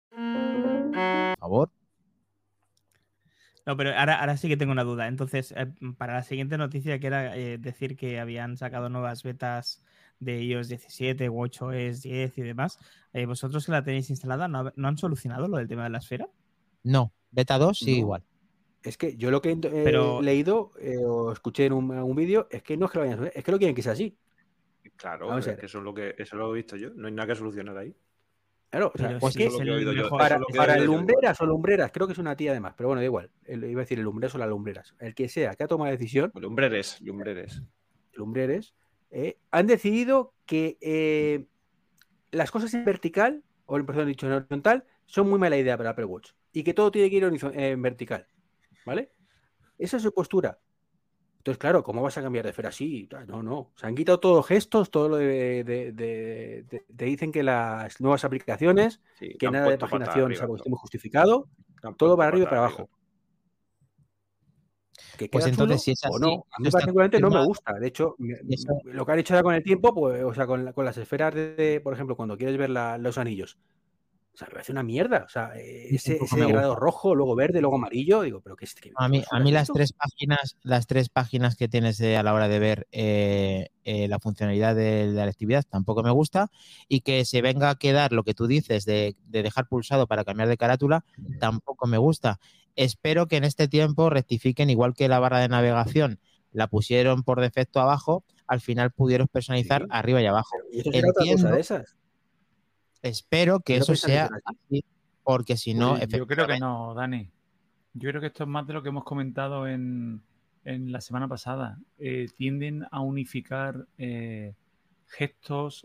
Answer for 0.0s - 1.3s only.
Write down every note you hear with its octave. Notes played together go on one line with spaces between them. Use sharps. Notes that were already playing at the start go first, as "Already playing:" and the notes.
A#3
C4
B3
C4
C#4
D4
F#3
D#4